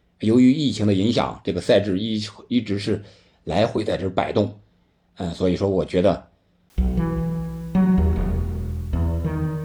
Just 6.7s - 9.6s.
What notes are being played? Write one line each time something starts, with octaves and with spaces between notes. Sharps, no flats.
B1
E3
F#3
D#2
E1
E2
D#3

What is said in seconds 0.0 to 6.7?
由于疫情的影响，这个赛制一一直是来回在这摆动。嗯，所以说，我觉得